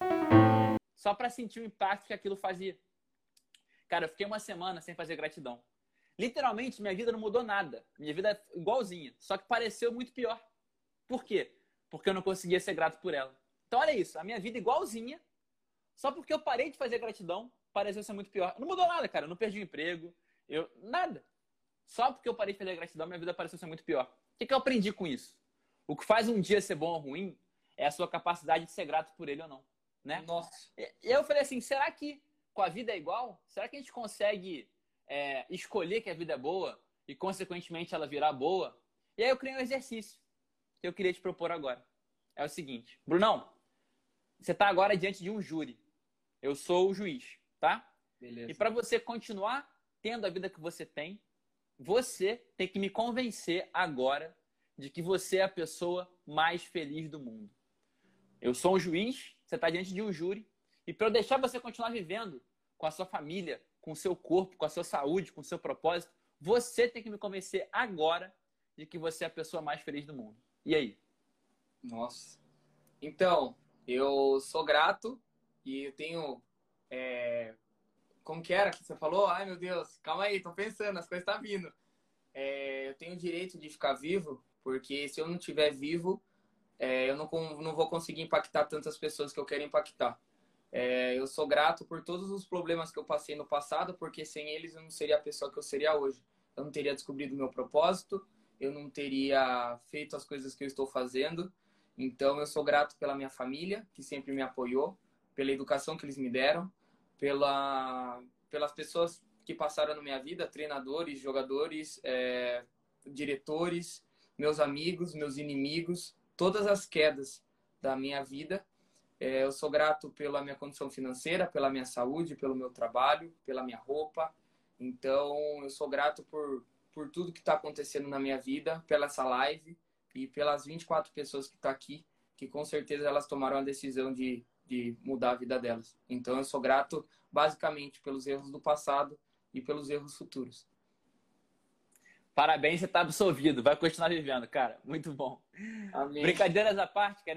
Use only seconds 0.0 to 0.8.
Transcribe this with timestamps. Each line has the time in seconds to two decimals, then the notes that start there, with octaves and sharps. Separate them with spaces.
0.01 F#4
0.10 E4
0.22 D#4
0.30 A2 A3 C4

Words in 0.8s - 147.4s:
só para sentir o impacto que aquilo fazia. Cara, eu fiquei uma semana sem fazer gratidão. Literalmente, minha vida não mudou nada. Minha vida é igualzinha. Só que pareceu muito pior. Por quê? Porque eu não conseguia ser grato por ela. Então, olha isso. A minha vida é igualzinha. Só porque eu parei de fazer gratidão, pareceu ser muito pior. Não mudou nada, cara. Eu não perdi o emprego. Eu... Nada. Só porque eu parei de fazer gratidão, minha vida pareceu ser muito pior. O que, que eu aprendi com isso? O que faz um dia ser bom ou ruim é a sua capacidade de ser grato por ele ou não. Né? Nossa. E eu falei assim: será que com a vida é igual? Será que a gente consegue é, escolher que a vida é boa e, consequentemente, ela virar boa. E aí eu criei um exercício que eu queria te propor agora. É o seguinte, Brunão, você está agora diante de um júri. Eu sou o juiz, tá? Beleza. E para você continuar tendo a vida que você tem, você tem que me convencer agora de que você é a pessoa mais feliz do mundo. Eu sou um juiz, você está diante de um júri, e para eu deixar você continuar vivendo com a sua família, com o seu corpo, com a sua saúde, com o seu propósito, você tem que me convencer agora de que você é a pessoa mais feliz do mundo. E aí? Nossa. Então, eu sou grato e eu tenho. É... Como que era que você falou? Ai, meu Deus, calma aí, tô pensando, as coisas estão tá vindo. É... Eu tenho o direito de ficar vivo, porque se eu não estiver vivo, é... eu não, não vou conseguir impactar tantas pessoas que eu quero impactar. É, eu sou grato por todos os problemas que eu passei no passado, porque sem eles eu não seria a pessoa que eu seria hoje. Eu não teria descobrido o meu propósito, eu não teria feito as coisas que eu estou fazendo. Então eu sou grato pela minha família, que sempre me apoiou, pela educação que eles me deram, pela, pelas pessoas que passaram na minha vida, treinadores, jogadores, é, diretores, meus amigos, meus inimigos, todas as quedas da minha vida é, eu sou grato pela minha condição financeira, pela minha saúde, pelo meu trabalho, pela minha roupa. Então, eu sou grato por, por tudo que está acontecendo na minha vida, pela essa live e pelas 24 pessoas que estão tá aqui, que com certeza elas tomaram a decisão de, de mudar a vida delas. Então, eu sou grato basicamente pelos erros do passado e pelos erros futuros. Parabéns, você está absolvido. Vai continuar vivendo, cara. Muito bom. Amém. Brincadeiras à parte, cara.